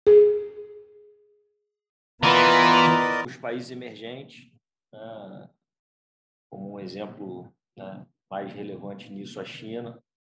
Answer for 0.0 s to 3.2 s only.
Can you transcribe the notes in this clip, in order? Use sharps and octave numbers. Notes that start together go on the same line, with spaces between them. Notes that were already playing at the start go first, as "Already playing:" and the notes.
G#4
E3 B3 F4 A#4 D5 D#5 A#5 B5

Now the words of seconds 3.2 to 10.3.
os países emergentes, né? como um exemplo né? mais relevante nisso, a China,